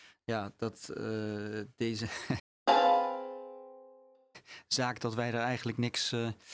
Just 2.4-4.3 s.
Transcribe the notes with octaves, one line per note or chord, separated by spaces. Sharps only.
C4 G#4 B4 F5 A5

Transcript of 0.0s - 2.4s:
ja, dat uh, deze